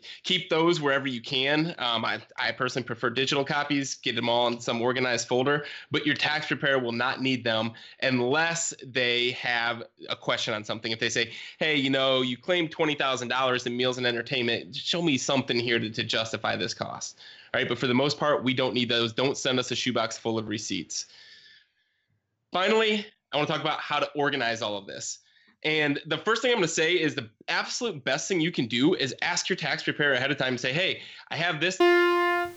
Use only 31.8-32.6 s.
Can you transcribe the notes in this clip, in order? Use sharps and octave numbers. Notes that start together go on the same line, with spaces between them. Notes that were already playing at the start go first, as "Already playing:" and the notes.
Already playing: F4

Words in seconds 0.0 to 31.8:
keep those wherever you can. Um, I, I personally prefer digital copies. Get them all in some organized folder. But your tax preparer will not need them unless they have a question on something. If they say, "Hey, you know, you claim twenty thousand dollars in meals and entertainment. Show me something here to, to justify this cost." All right. But for the most part, we don't need those. Don't send us a shoebox full of receipts. Finally, I want to talk about how to organize all of this. And the first thing I'm going to say is the absolute best thing you can do is ask your tax preparer ahead of time and say, hey, I have this,